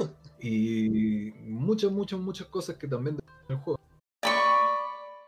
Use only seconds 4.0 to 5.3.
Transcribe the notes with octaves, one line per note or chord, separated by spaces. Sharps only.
D5 B5 C#6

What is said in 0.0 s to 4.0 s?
y muchas, muchas, muchas cosas que también el juego.